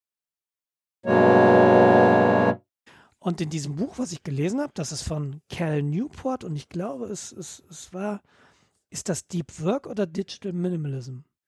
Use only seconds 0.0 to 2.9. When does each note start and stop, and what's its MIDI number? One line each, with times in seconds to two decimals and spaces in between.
1.06 2.50 43
1.06 2.50 47
1.06 2.50 54
1.06 2.50 56
1.06 2.50 58
1.06 2.50 73